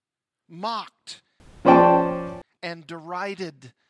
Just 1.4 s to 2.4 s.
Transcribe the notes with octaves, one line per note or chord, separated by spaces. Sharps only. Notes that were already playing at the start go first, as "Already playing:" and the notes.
F3 C#4 C5 D5 G5 A5